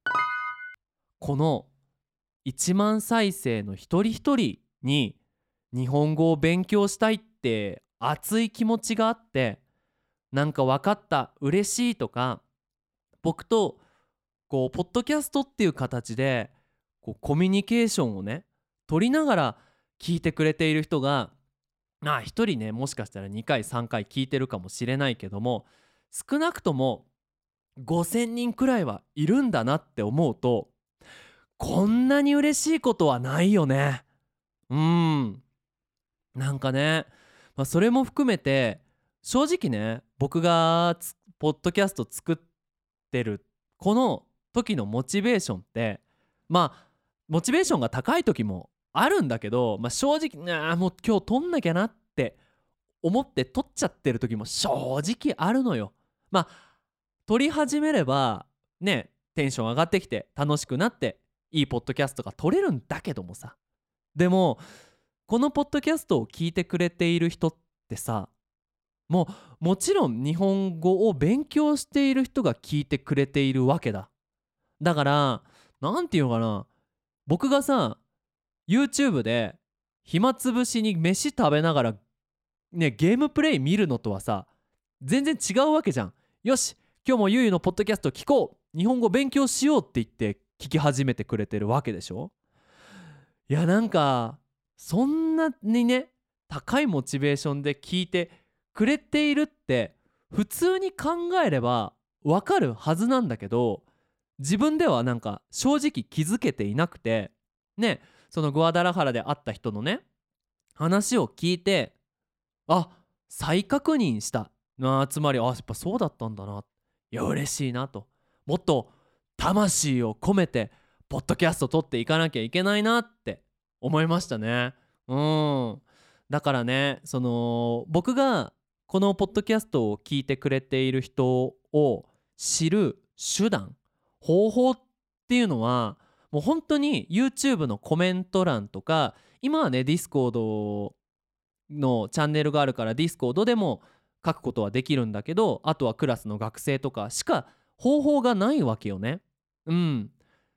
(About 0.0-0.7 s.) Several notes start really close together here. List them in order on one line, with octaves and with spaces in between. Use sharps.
F#6 B5 D#6 C7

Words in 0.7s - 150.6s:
この 1万再生の一人一人に 日本語を勉強したいって熱い気持ちがあってなんか分かった嬉しいとか僕とこうポッドキャストっていう形でこうコミュニケーションをね取りながら聞いてくれている人が あ1人ねもしかしたら2回3回聞いてるかもしれないけども 少なくとも 5,000人くらいはいるんだなって思うと こんなに嬉しいことはないよね。うん。なんかね、まあ、それも含めて正直ね僕がポッドキャスト作ってるこの時のモチベーションってまあモチベーションが高い時もあるんだけど、まあ、正直あもう今日撮んなきゃなって思って撮っちゃってる時も正直あるのよ。まあ撮り始めればねテンション上がってきて楽しくなっていいポッドキャストが撮れるんだけどもさ。でもこのポッドキャストを聞いてくれている人ってさもうもちろん日本語を勉強している人が聞いてくれているわけだ。だから何て言うのかな。僕がさ YouTube で 暇つぶしに飯食べながらねゲームプレイ見るのとはさ全然違うわけじゃん。よし今日もゆいのポッドキャスト聞こう。日本語勉強しようって言って聞き始めてくれてるわけでしょ。いやなんかそんなにね高いモチベーションで聞いてくれているって普通に考えればわかるはずなんだけど自分ではなんか正直気づけていなくてねそのグアダラハラで会った人のね話を聞いてあ再確認した。あつまりあやっぱそうだったんだな。いや嬉しいなと。もっと魂を込めてポッドキャスト撮っていかなきゃいけないなって思いましたね。うん。だからねその僕がこのポッドキャストを聞いてくれている人を知る手段方法っていうのは もう本当に YouTube のコメント欄とか今はね Discord のチャンネルがあるから Discord でも 書くことはできるんだけどあとはクラスの学生とかしか方法がないわけよね。うん。